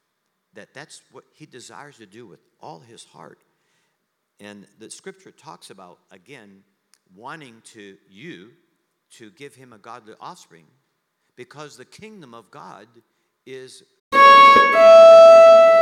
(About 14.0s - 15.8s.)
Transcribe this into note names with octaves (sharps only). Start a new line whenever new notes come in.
C#5
E5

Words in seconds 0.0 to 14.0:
that that's what he desires to do with all his heart. And the scripture talks about, again, wanting to you to give him a godly offspring because the kingdom of God is